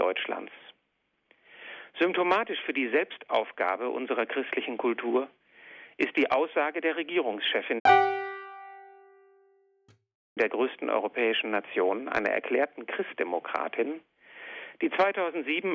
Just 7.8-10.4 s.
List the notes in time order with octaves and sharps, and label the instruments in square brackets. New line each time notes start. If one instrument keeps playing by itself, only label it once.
[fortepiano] G4 F#5 G5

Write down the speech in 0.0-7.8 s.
Deutschlands. Symptomatisch für die Selbstaufgabe unserer christlichen Kultur ist die Aussage der Regierungschefin